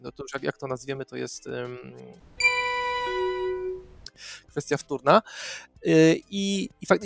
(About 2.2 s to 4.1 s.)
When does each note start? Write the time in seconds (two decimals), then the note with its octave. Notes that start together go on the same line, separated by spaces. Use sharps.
2.40 B4 B5 D7
3.06 F#4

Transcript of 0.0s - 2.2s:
No to już jak, jak to nazwiemy, to jest um,